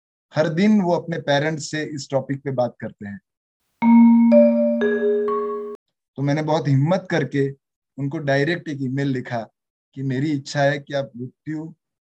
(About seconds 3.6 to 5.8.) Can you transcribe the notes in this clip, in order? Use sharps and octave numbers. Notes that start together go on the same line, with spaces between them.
A#3
D5
G#4
C#6